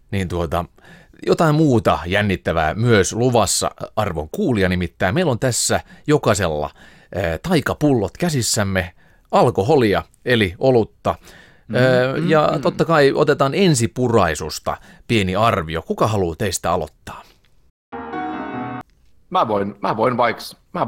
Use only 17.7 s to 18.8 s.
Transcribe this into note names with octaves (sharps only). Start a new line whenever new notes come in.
D#2 A#4
D#3 F#4
C#2
B2